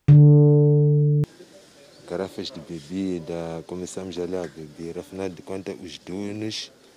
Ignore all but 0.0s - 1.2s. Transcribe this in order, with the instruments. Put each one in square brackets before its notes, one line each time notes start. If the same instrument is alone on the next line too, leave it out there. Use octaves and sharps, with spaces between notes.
[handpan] D3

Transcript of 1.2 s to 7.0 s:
garrafas de bebida, começamos ali a beber. Afinal de contas, os donos